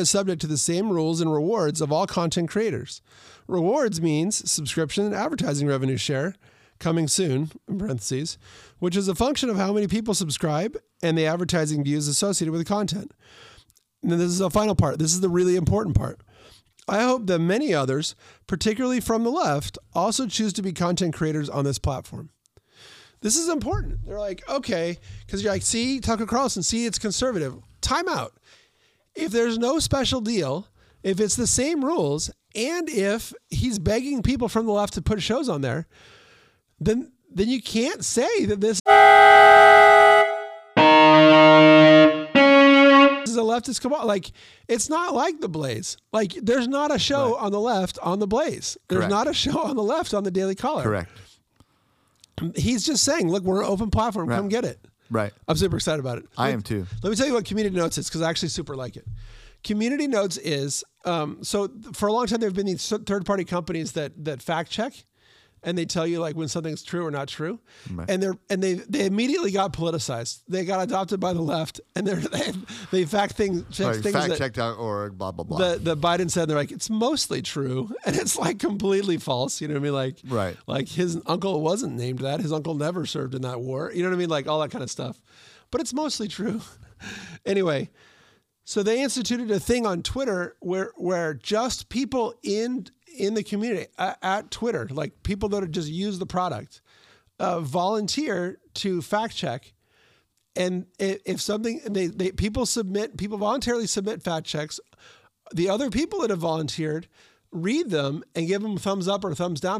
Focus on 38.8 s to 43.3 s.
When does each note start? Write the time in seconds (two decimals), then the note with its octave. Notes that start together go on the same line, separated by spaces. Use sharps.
38.87 G#4 E5 F#5 G5
40.78 D#4 A#4
42.36 C#4